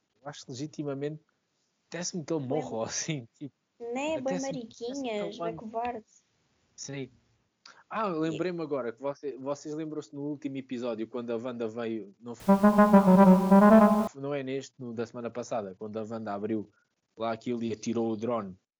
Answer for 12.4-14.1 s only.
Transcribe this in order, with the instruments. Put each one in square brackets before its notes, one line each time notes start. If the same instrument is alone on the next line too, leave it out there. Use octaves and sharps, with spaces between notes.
[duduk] G3
G#3
G#3
G3
F#3
G3
F#3
G3
G#3
A3
G#3